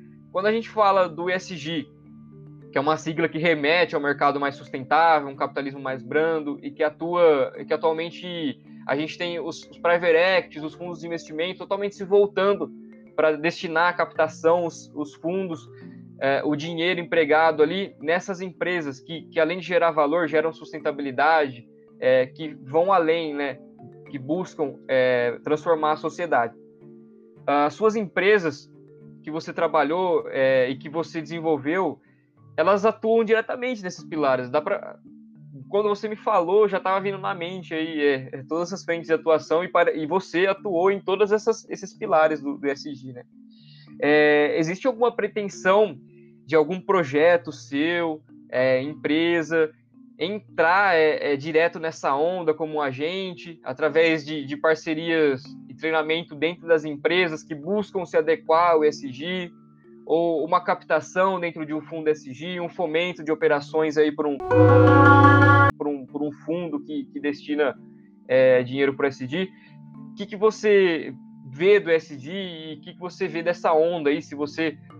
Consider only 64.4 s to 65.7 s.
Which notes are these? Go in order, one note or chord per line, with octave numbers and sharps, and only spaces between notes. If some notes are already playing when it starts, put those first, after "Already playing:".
Already playing: F#4
G#2 B4
C#4
C#4
C#4
C#4
C#4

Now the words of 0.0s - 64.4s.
Quando a gente fala do ESG, que é uma sigla que remete ao mercado mais sustentável, um capitalismo mais brando e que atua, que atualmente a gente tem os, os private equities, os fundos de investimento totalmente se voltando para destinar a captação, os, os fundos, é, o dinheiro empregado ali nessas empresas que, que além de gerar valor, geram sustentabilidade, é, que vão além, né, que buscam é, transformar a sociedade. As suas empresas que você trabalhou é, e que você desenvolveu, elas atuam diretamente nesses pilares. Dá para quando você me falou, já estava vindo na mente aí é, é, todas essas frentes de atuação e, para, e você atuou em todos esses pilares do, do SG, né? É, existe alguma pretensão de algum projeto seu, é, empresa, entrar é, é, direto nessa onda como agente, através de, de parcerias e treinamento dentro das empresas que buscam se adequar ao SG? ou uma captação dentro de um fundo SG, um fomento de operações aí por um,